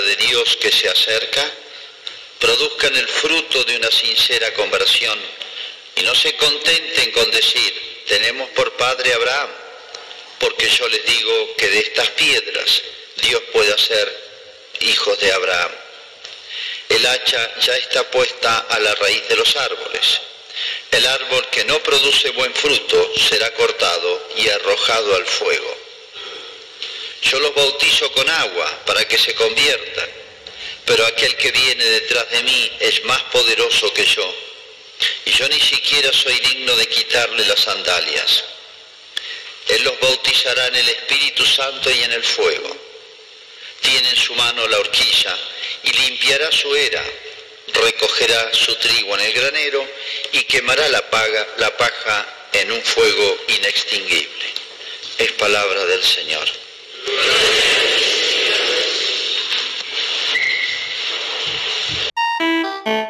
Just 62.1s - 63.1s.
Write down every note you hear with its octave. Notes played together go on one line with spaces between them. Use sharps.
A#5
E4
G4
A3